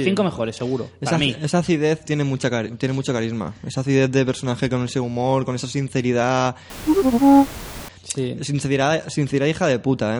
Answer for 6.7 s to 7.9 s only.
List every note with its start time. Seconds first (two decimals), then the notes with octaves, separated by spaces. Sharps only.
6.87 D#4
6.95 G4
7.03 C4
7.12 A#3
7.20 C#4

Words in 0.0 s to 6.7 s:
5 mejores, seguro. Esa, Para mí. esa acidez tiene, mucha tiene mucho carisma. Esa acidez de personaje con ese humor, con esa sinceridad.